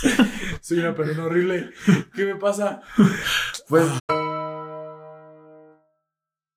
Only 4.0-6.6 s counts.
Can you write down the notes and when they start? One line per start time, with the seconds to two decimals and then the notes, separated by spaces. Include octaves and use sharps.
4.09 D#3 D#5 B5 E6 C#7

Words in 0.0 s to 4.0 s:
Soy una persona horrible. ¿Qué me pasa? Pues